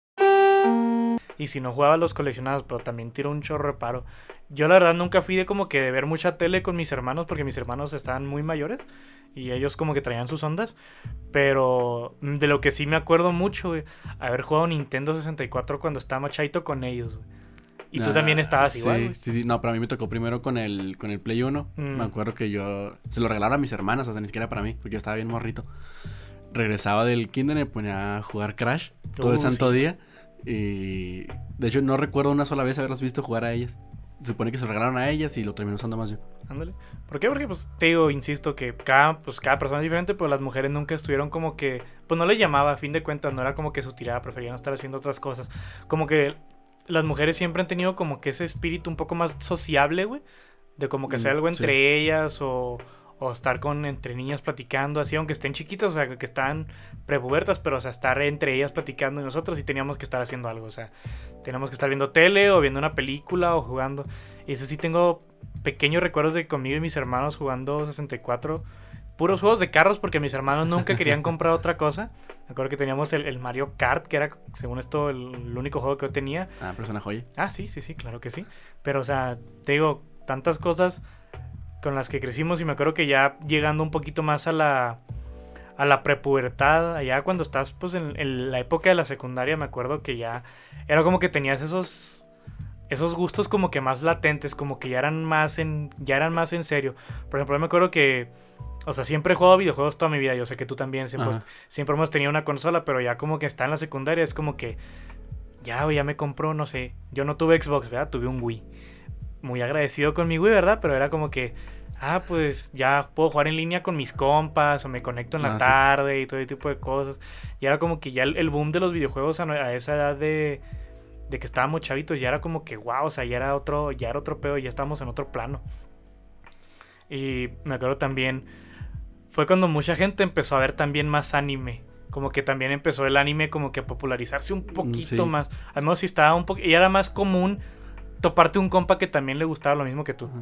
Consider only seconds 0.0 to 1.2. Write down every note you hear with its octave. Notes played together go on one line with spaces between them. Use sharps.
G4
A#3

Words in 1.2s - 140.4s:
Y si no jugaba los coleccionados, pero también tiró un chorro de paro. Yo la verdad nunca fui de como que de ver mucha tele con mis hermanos, porque mis hermanos estaban muy mayores y ellos como que traían sus ondas. Pero de lo que sí me acuerdo mucho, güey, haber jugado Nintendo 64 cuando estaba chaito con ellos, güey. Y tú Ah, también estabas sí, igual, güey. Sí, sí, no, pero a mí me tocó primero con el, con el Play 1. Mm. Me acuerdo que yo se lo regalaron a mis hermanos, o sea, ni siquiera para mí, porque yo estaba bien morrito. Regresaba del kinder y me ponía a jugar Crash todo el Uh, santo sí. día. Y de hecho no recuerdo una sola vez haberlos visto jugar a ellas. Se supone que se lo regalaron a ellas y lo terminé usando más yo. Ándale. ¿Por qué? Porque, pues, te digo, insisto, que cada, pues, cada persona es diferente, pero las mujeres nunca estuvieron como que. Pues no les llamaba, a fin de cuentas, no era como que su tirada, preferían estar haciendo otras cosas. Como que las mujeres siempre han tenido como que ese espíritu un poco más sociable, güey. De como que hacer Mm, algo sí. entre ellas o, o estar con entre niñas platicando, así, aunque estén chiquitas, o sea, que están prepubertas, pero, o sea, estar entre ellas platicando y nosotros sí teníamos que estar haciendo algo, o sea, teníamos que estar viendo tele o viendo una película o jugando. Y eso sí tengo pequeños recuerdos de conmigo y mis hermanos jugando 64. Puros juegos de carros porque mis hermanos nunca querían comprar otra cosa. Me acuerdo que teníamos el, el Mario Kart, que era, según esto, el, el único juego que yo tenía. Ah, pero es una joya. Ah, sí, sí, sí, claro que sí. Pero, o sea, te digo, tantas cosas con las que crecimos y me acuerdo que ya llegando un poquito más a la a la prepubertad, allá cuando estás pues en, en la época de la secundaria, me acuerdo que ya era como que tenías esos esos gustos como que más latentes, como que ya eran más en ya eran más en serio. Por ejemplo, yo me acuerdo que o sea, siempre he jugado videojuegos toda mi vida, yo sé que tú también siempre, siempre hemos tenido una consola, pero ya como que está en la secundaria, es como que ya, ya me compró, no sé. Yo no tuve Xbox, ¿verdad? Tuve un Wii. Muy agradecido con mi Wii, ¿verdad? Pero era como que, ah, pues ya puedo jugar en línea con mis compas o me conecto en la Ah, sí. tarde y todo ese tipo de cosas. Y era como que ya el, el boom de los videojuegos a, a esa edad de, de que estábamos chavitos, ya era como que, wow, o sea, ya era otro, ya era otro pedo, ya estábamos en otro plano. Y me acuerdo también, fue cuando mucha gente empezó a ver también más anime. Como que también empezó el anime como que a popularizarse un poquito sí. más. Al menos si estaba un poco... Y era más común toparte un compa que también le gustaba lo mismo que tú.